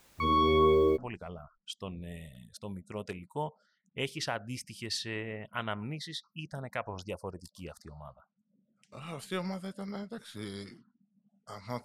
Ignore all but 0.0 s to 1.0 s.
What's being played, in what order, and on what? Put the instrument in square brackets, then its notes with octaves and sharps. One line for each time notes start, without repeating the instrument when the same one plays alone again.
[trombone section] D#2 [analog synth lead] C#6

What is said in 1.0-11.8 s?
πολύ καλά στον, ε, στο μικρό τελικό, έχεις αντίστοιχες ε, αναμνήσεις ή ήταν κάπως διαφορετική αυτή η ομάδα; Α, Αυτή η ομάδα ήταν εντάξει. Άμα